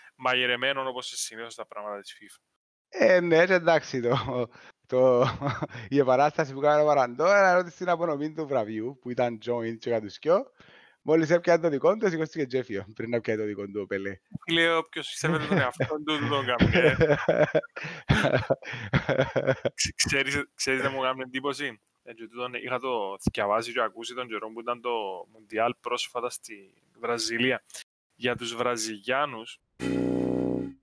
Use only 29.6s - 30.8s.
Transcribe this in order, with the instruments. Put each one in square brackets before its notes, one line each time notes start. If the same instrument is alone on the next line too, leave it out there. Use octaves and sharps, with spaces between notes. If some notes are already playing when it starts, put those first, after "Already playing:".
[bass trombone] B1 [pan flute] C#4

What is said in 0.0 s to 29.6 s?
μαγειρεμένο όπως συνήθως τα πράγματα της FIFA. ε, ναι, και εντάξει, το, το, η επανάσταση που έκανε ο Μαραντόνα είναι ότι στην απονομή του βραβείου, που ήταν joint και κατουσκιό, μόλις έπιανε το δικό του, σηκώστηκε Τζέφιο, πριν να πιάει το δικό του ο Πελέ. Λέω όποιος σέβεται τον εαυτό του δεν τον κάνει. Ε, ξε- Ξέρεις, ξέρεις να μου κάνει εντύπωση. Ε, και τούτον είχα το διαβάσει και ακούσει τον καιρό που ήταν το Μουντιάλ πρόσφατα στη Βραζιλία. Για τους Βραζιλιάνους,